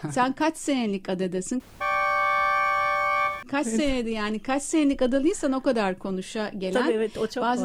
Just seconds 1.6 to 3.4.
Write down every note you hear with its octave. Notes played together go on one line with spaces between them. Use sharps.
D5 G5 C#6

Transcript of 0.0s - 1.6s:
Sen kaç senelik adadasın?